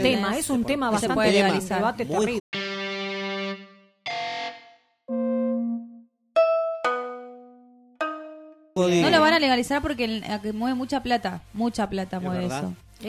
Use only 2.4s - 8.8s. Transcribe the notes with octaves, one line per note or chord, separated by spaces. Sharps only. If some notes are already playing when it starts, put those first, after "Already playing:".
G3
B3 F5
A#3 C5
E5
B3
D#4